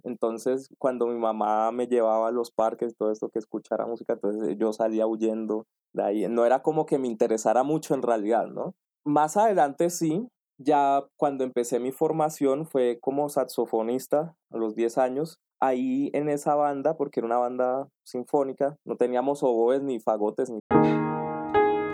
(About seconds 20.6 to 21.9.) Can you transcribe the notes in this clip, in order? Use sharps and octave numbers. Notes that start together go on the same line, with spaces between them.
D#3 A#3 G#4
G#4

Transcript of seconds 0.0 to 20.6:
Entonces, cuando mi mamá me llevaba a los parques, todo esto que escuchara música, entonces yo salía huyendo de ahí. No era como que me interesara mucho en realidad, ¿no? Más adelante sí, ya cuando empecé mi formación fue como saxofonista a los 10 años. Ahí en esa banda, porque era una banda sinfónica, no teníamos oboes ni fagotes ni